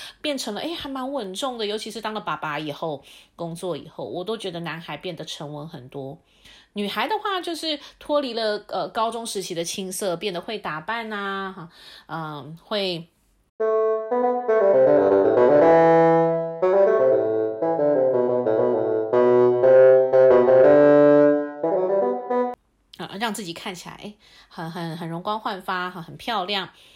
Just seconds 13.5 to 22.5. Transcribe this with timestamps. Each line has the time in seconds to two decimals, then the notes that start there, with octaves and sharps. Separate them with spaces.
13.60 A3
14.11 B3
14.23 B3
14.48 A3
14.60 G3
14.73 C3
14.86 D3
14.98 G2
15.11 G2
15.24 A2
15.36 B2
15.49 D3
15.62 E3
16.62 F#3
16.74 G3
16.86 A3
16.99 C3
17.12 A2
17.62 E3
17.78 D3
17.95 C3
18.13 B2
18.28 B2
18.46 A2
18.59 B2
18.73 A2
19.13 B2
19.63 C3
20.13 C3
20.30 B2
20.47 C3
20.63 D3
21.63 E3
21.71 G3
21.76 F#3
21.89 G3
22.02 B3
22.30 B3